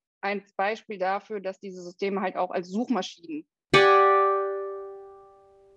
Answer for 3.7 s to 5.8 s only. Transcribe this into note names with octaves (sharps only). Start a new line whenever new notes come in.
G4 D5 F#5 G#5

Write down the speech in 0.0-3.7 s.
Ein Beispiel dafür, dass diese Systeme halt auch als Suchmaschinen